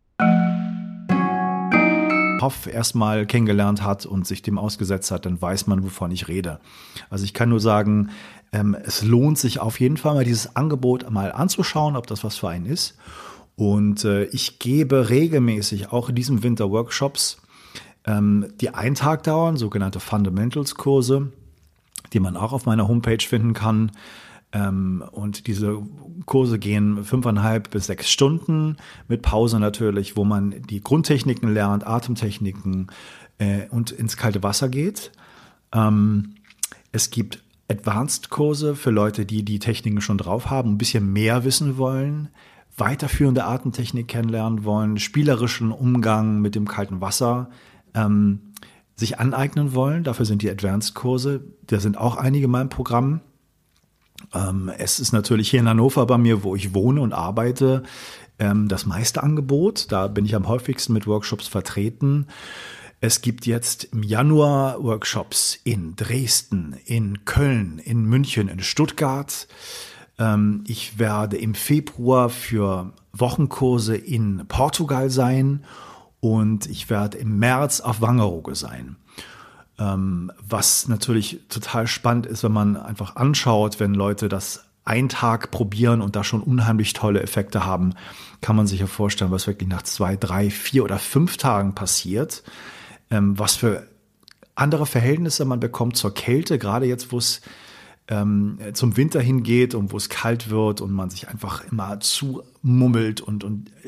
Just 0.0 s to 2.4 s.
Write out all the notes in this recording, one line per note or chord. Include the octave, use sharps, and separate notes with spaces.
F3 A3
F#3 C#4
F#3 A#3 D#4 D7
E6 C#7